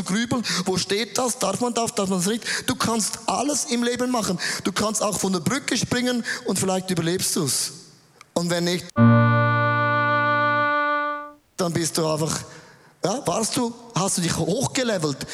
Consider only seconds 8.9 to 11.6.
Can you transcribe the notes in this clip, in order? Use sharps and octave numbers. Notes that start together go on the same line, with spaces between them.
A#2 D4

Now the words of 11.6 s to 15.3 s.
dann bist du einfach, ja, warst du, hast du dich hochgelevelt